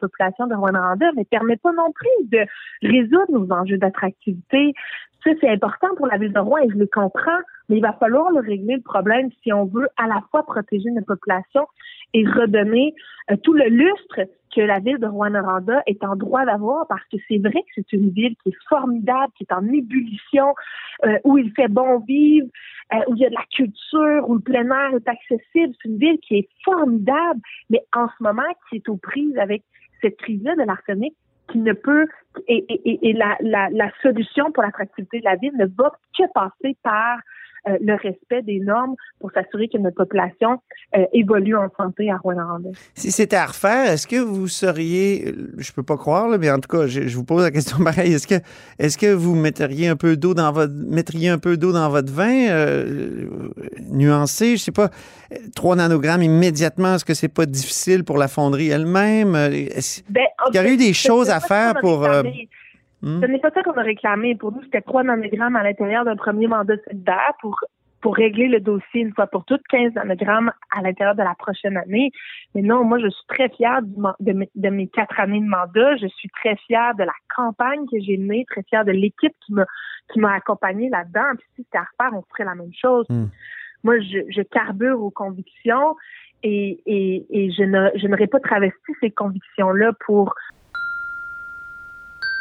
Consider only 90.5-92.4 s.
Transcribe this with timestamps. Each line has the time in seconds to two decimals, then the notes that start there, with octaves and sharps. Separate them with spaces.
90.75 F6
92.22 G6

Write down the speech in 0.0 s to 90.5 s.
population de Rwanda, mais permet pas non plus de résoudre nos enjeux d'attractivité. Ça, c'est important pour la ville de Rouen et je le comprends, mais il va falloir le régler le problème si on veut à la fois protéger notre population et redonner euh, tout le lustre que la ville de Rouen-Noranda est en droit d'avoir parce que c'est vrai que c'est une ville qui est formidable, qui est en ébullition, euh, où il fait bon vivre, euh, où il y a de la culture, où le plein air est accessible. C'est une ville qui est formidable, mais en ce moment qui est aux prises avec cette crise-là de l'arsenic qui ne peut et, et, et la, la, la solution pour l'attractivité de la ville ne va que passer par euh, le respect des normes pour s'assurer que notre population euh, évolue en santé à rouen Si c'était à refaire, est-ce que vous seriez, je peux pas croire, mais en tout cas, je, vous pose la question pareil, est-ce que, est-ce que vous metteriez un peu d'eau dans votre, mettriez un peu d'eau dans votre vin, euh, nuancé, je sais pas, 3 nanogrammes immédiatement, est-ce que c'est pas difficile pour la fonderie elle-même? Est-ce ben, qu'il y aurait eu des choses à faire pour... Hmm. Ce n'est pas ça qu'on a réclamé. Pour nous, c'était 3 nanogrammes à l'intérieur d'un premier mandat solidaire pour pour régler le dossier une fois pour toutes, 15 nanogrammes à l'intérieur de la prochaine année. Mais non, moi, je suis très fière du, de, de, mes quatre années de mandat. Je suis très fière de la campagne que j'ai menée, très fière de l'équipe qui m'a qui m'a accompagnée là-dedans. Puis si c'était à refaire, on ferait la même chose. Hmm. Moi, je, je carbure aux convictions et, et, et je, n'aurais pas travesti ces convictions-là pour